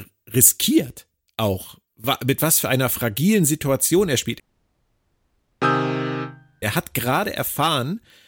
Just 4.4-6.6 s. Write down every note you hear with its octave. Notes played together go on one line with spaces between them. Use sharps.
C3 D#3 G#5 D#6 E6 G6